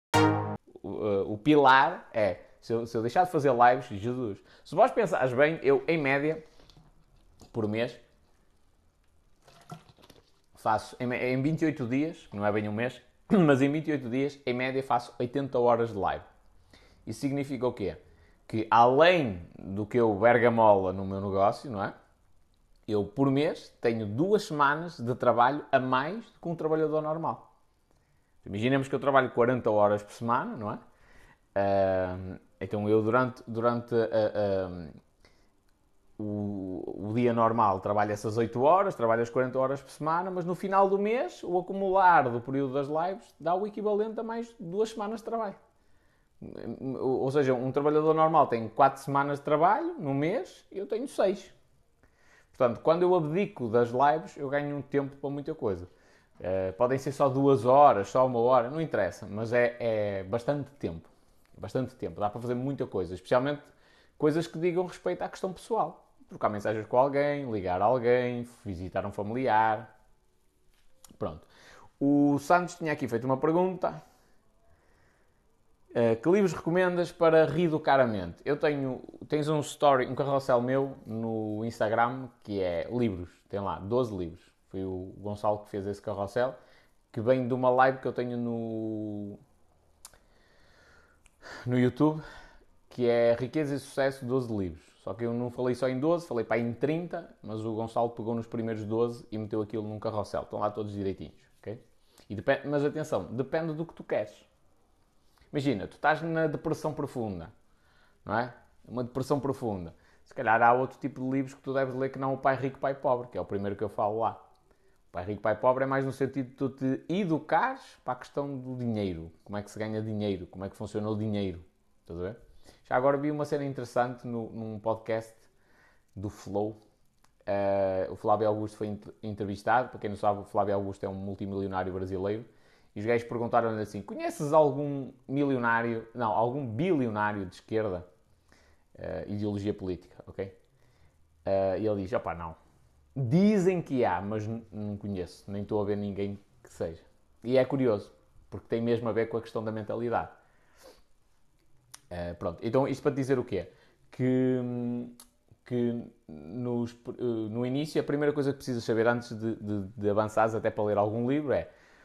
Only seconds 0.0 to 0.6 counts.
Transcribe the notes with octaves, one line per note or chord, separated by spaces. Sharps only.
G#2 D#3 A#4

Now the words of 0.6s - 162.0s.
O, o pilar é: se eu, se eu, deixar de fazer lives, Jesus. Se vós pensares bem, eu, em média, por mês, faço em, em 28 dias, não é bem um mês, mas em 28 dias, em média, faço 80 horas de live. Isso significa o quê? Que além do que eu bergamola no meu negócio, não é? Eu, por mês, tenho duas semanas de trabalho a mais do que um trabalhador normal. Imaginemos que eu trabalho 40 horas por semana, não é? Uh, então eu, durante, durante uh, uh, o, o, dia normal, trabalho essas 8 horas, trabalho as 40 horas por semana, mas no final do mês, o acumular do período das lives dá o equivalente a mais duas semanas de trabalho. Ou seja, um trabalhador normal tem 4 semanas de trabalho no mês e eu tenho 6. Portanto, quando eu abdico das lives, eu ganho um tempo para muita coisa. Uh, podem ser só duas horas, só uma hora, não interessa, mas é, é bastante tempo. Bastante tempo. Dá para fazer muita coisa, especialmente coisas que digam respeito à questão pessoal. Trocar mensagens com alguém, ligar a alguém, visitar um familiar. Pronto. O Santos tinha aqui feito uma pergunta que livros recomendas para reeducar a mente? Eu tenho, tens um story, um carrossel meu no Instagram que é livros, tem lá 12 livros. Foi o Gonçalo que fez esse carrossel, que vem de uma live que eu tenho no no YouTube, que é Riqueza e Sucesso 12 livros. Só que eu não falei só em 12, falei para em 30, mas o Gonçalo pegou nos primeiros 12 e meteu aquilo num carrossel. Estão lá todos direitinhos, ok? Depende, mas atenção, depende do que tu queres. Imagina, tu estás na depressão profunda, não é? Uma depressão profunda. Se calhar há outro tipo de livros que tu deves ler que não o Pai Rico, Pai Pobre, que é o primeiro que eu falo lá. O Pai Rico, Pai Pobre é mais no sentido de tu te educares para a questão do dinheiro. Como é que se ganha dinheiro, como é que funciona o dinheiro. Estás a ver? Já agora vi uma cena interessante no, num podcast do Flow. Uh, o Flávio Augusto foi entrevistado. Para quem não sabe, o Flávio Augusto é um multimilionário brasileiro os gajos perguntaram-lhe assim: Conheces algum milionário, não, algum bilionário de esquerda? Uh, ideologia política, ok? Uh, e ele diz: opá, não. Dizem que há, mas não conheço, nem estou a ver ninguém que seja. E é curioso, porque tem mesmo a ver com a questão da mentalidade. Uh, pronto, então isto para dizer o quê? Que, que nos, no início a primeira coisa que precisas saber antes de, de, de avançares até para ler algum livro é